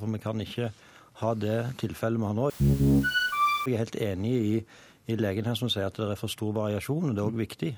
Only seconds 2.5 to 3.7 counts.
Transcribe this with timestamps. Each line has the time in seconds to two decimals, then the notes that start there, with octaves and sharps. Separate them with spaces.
2.60 C#2
2.79 C#2
3.03 F#6
3.32 D6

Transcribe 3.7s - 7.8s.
Jeg er helt enig i i legen her som sier at det er for stor variasjon. og Det er òg viktig.